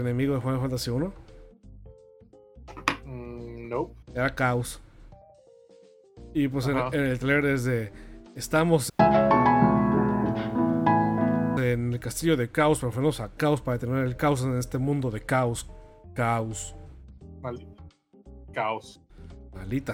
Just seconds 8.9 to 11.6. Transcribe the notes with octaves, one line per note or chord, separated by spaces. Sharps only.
C#2 E5 G#5
C#5 E5
B2 G#3 A5 C#6
G#5 B5
C#2
B2 G#3
A2
E3 B3
A2 G#5 B5
E3 B3